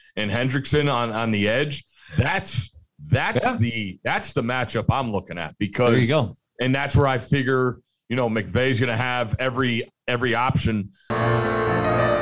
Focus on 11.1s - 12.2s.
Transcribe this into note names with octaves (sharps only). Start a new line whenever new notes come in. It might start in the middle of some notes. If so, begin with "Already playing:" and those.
Already playing: A#1 A#2 F3 A3 D5
A#2
A3
A#1
A#2 D#5
D5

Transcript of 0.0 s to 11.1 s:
and Hendrickson on on the edge. That's that's Yeah. the that's the matchup I'm looking at because There you go. and that's where I figure you know McVay's going to have every every option